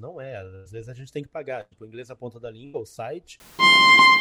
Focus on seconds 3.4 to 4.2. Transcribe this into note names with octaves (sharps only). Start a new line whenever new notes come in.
C6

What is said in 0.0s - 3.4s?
E não é. Às vezes a gente tem que pagar Tipo, inglês na ponta da língua, o site,